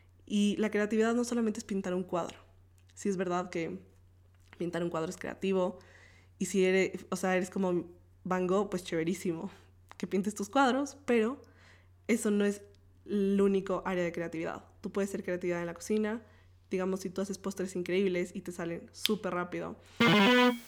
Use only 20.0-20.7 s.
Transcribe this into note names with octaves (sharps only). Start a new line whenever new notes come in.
A#3
E3
G#3
G3
B3